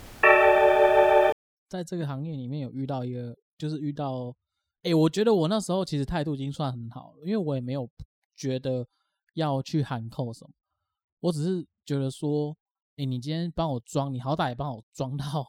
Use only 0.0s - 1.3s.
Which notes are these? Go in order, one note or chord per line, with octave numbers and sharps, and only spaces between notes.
F#4 A4 D5 D#5 G5 A5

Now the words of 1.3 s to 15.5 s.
在这个行业里面有遇到一个，就是遇到，哎、欸，我觉得我那时候其实态度已经算很好了，因为我也没有觉得要去喊扣什么，我只是觉得说。哎、你今天帮我装，你好歹也帮我装到